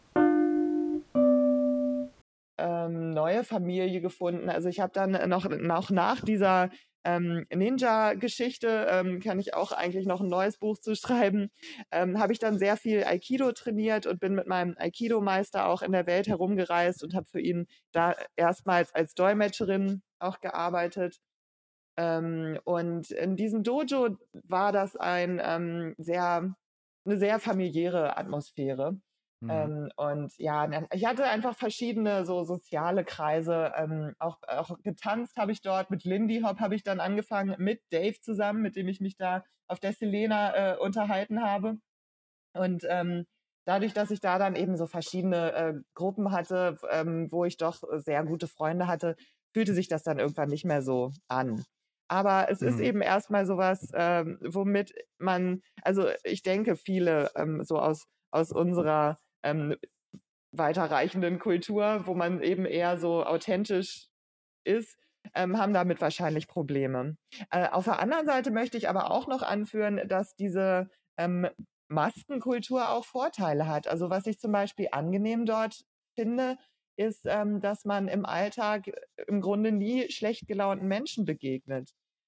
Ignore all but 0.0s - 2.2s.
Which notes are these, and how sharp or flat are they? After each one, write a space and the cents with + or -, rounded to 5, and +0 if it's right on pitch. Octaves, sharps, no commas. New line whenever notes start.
D4 +45 F4 +15
B3 +45 D5 +0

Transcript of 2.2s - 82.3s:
ähm, neue Familie gefunden. Also ich habe dann noch, noch nach dieser ähm, Ninja-Geschichte, ähm, kann ich auch eigentlich noch ein neues Buch zu schreiben, ähm, habe ich dann sehr viel Aikido trainiert und bin mit meinem Aikido-Meister auch in der Welt herumgereist und habe für ihn da erstmals als Dolmetscherin auch gearbeitet. Ähm, und in diesem Dojo war das ein ähm, sehr, eine sehr familiäre Atmosphäre. Mhm. Ähm, und ja, ich hatte einfach verschiedene so soziale Kreise. Ähm, auch, auch getanzt habe ich dort mit Lindy Hop habe ich dann angefangen mit Dave zusammen, mit dem ich mich da auf der Selena äh, unterhalten habe. Und ähm, dadurch, dass ich da dann eben so verschiedene äh, Gruppen hatte, ähm, wo ich doch sehr gute Freunde hatte, fühlte sich das dann irgendwann nicht mehr so an. Aber es mhm. ist eben erstmal sowas, ähm, womit man, also ich denke, viele ähm, so aus, aus unserer ähm, weiterreichenden Kultur, wo man eben eher so authentisch ist, ähm, haben damit wahrscheinlich Probleme. Äh, auf der anderen Seite möchte ich aber auch noch anführen, dass diese ähm, Maskenkultur auch Vorteile hat. Also was ich zum Beispiel angenehm dort finde, ist, ähm, dass man im Alltag im Grunde nie schlecht gelaunten Menschen begegnet.